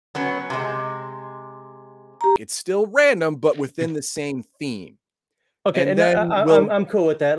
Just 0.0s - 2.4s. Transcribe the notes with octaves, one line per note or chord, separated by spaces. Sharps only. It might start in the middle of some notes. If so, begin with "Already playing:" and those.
F#3 B3 C#4
C3 G#3
G4 A#5